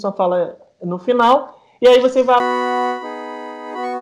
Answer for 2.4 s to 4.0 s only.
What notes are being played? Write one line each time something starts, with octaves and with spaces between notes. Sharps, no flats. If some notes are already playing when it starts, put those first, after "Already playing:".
Already playing: B3 F#4 B5
B3 D#4 G#4
B3 F#4 B5
C#6